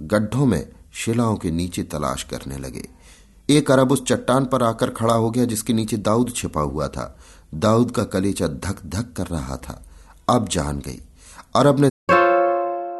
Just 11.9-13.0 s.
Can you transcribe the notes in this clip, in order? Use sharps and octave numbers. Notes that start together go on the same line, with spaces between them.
F4 A4 C5 C#5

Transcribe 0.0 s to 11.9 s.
गड्ढों में शिलाओं के नीचे तलाश करने लगे। एक अरब उस चट्टान पर आकर खड़ा हो गया जिसके नीचे दाऊद छिपा हुआ था। दाऊद का कलेचा धक धक कर रहा था। अब जान गई। अरब ने